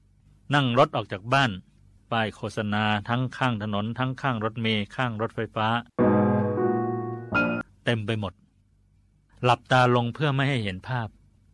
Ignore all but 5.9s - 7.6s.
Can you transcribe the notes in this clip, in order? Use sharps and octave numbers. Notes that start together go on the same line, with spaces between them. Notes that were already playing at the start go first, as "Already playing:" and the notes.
G#2 B2
A#2 F#4
A#1 F3 D4 F6 D#7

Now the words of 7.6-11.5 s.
เต็มไปหมดหลับตาลงเพื่อไม่ให้เห็นภาพ